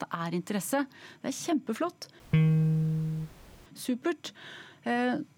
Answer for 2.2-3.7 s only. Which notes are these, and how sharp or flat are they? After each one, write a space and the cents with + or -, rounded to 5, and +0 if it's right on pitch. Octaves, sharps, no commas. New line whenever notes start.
D#3 +25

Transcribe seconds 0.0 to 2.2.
at det er interesse. Det er kjempeflott.